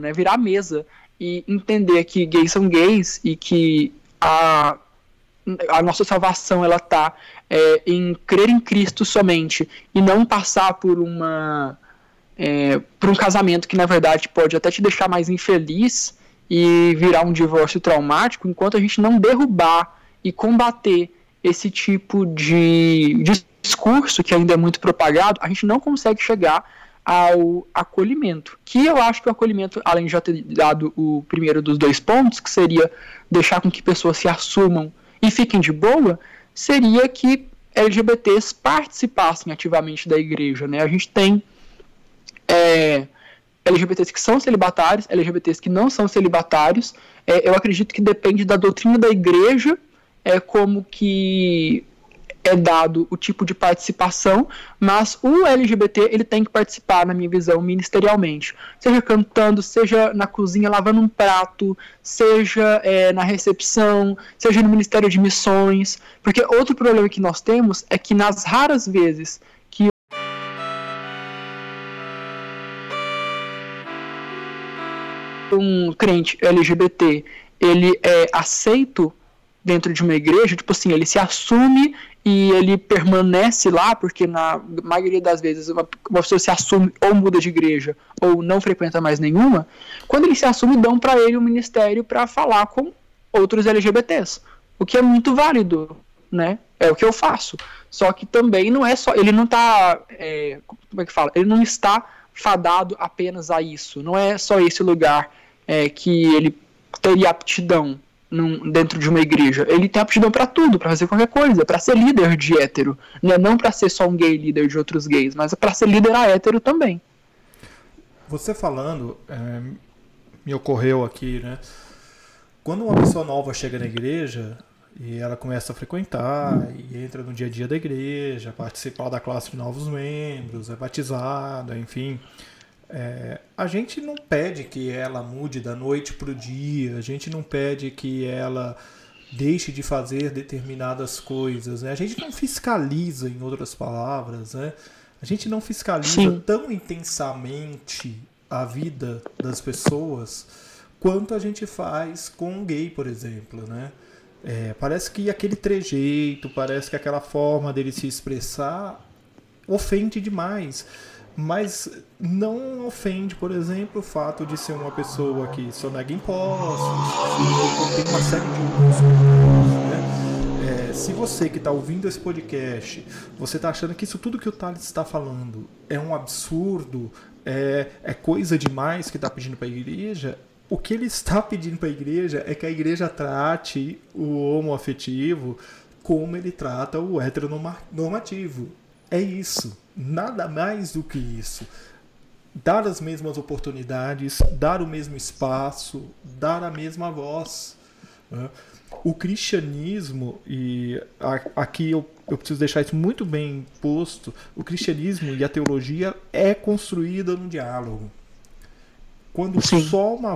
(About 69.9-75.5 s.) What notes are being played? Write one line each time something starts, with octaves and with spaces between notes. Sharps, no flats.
C#3 G3 C#4 G4 B4 D5
E5
F#5
E5
D5
D3 A#3 C#4 E4 G4 B4
F#4
E4